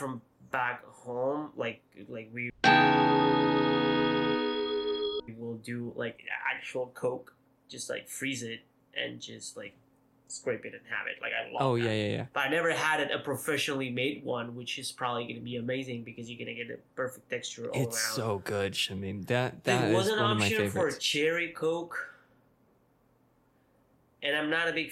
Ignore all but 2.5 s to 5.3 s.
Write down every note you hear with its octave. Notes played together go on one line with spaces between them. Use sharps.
E2 C#3 B3 D#4 G#4 G5 A5